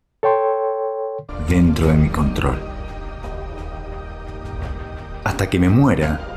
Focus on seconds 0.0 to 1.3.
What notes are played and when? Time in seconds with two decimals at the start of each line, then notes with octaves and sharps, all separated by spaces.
0.23 A4 C#5 G5 C6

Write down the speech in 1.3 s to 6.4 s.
dentro de mi control hasta que me muera,